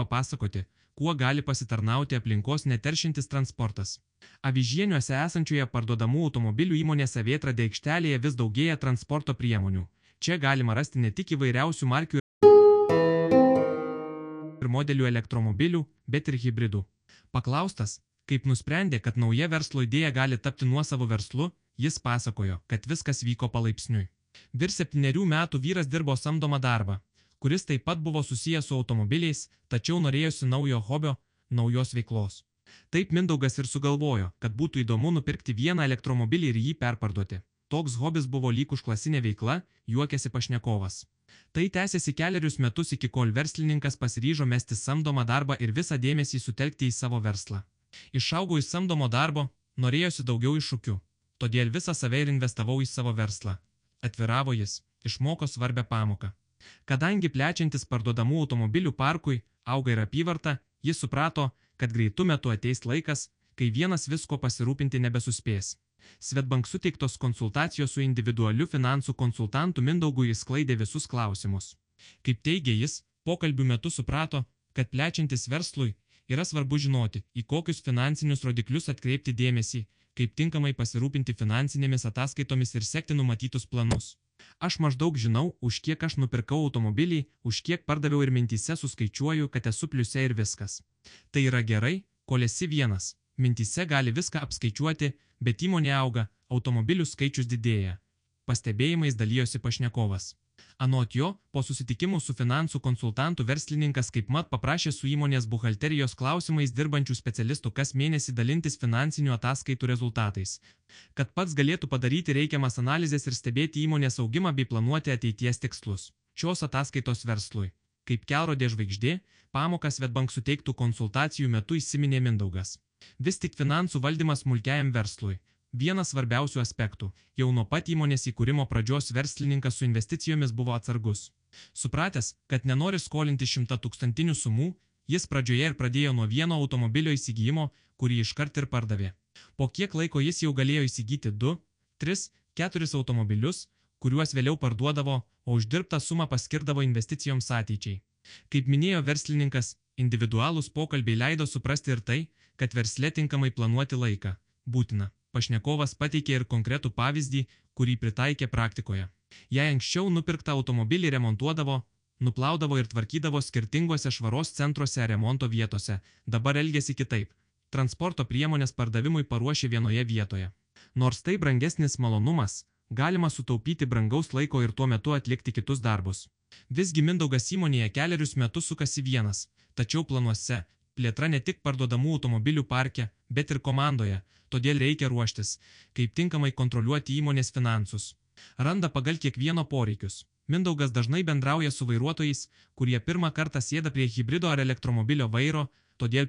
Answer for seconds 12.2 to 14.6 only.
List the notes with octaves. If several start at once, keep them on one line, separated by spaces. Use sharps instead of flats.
G#4
E3
C4
D#3